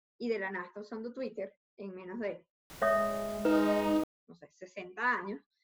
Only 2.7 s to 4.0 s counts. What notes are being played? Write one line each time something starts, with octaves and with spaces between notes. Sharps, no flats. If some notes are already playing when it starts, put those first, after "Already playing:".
G#3 C#5 E5 D#6
G#3 D#4 B4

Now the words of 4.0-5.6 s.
no sé, 60 años,